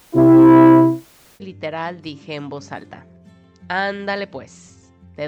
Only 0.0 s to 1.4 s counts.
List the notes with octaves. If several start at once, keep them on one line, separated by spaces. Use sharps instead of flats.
C3 E4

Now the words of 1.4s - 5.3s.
literal dije en voz alta, ándale pues, te